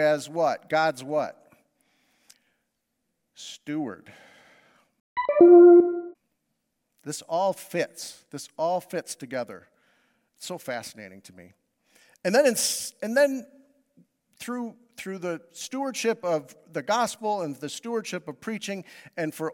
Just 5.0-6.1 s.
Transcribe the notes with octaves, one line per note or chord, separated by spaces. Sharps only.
B5
D5
F4